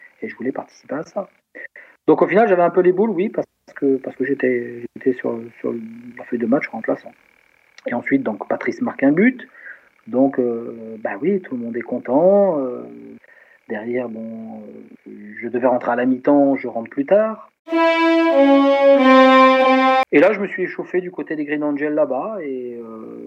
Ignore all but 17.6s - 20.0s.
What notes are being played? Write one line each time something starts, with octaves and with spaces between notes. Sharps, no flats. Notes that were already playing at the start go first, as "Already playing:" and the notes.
E4
C#4
C4
C4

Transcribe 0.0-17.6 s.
je voulais participer à ça. Donc au final, j'avais un peu les boules, oui, parce que, parce que j'étais, sur, sur la feuille de match remplaçant. Et ensuite, donc Patrice marque un but. Donc, euh, bah oui, tout le monde est content. Euh, derrière, bon, euh, je devais rentrer à la mi-temps, je rentre plus tard.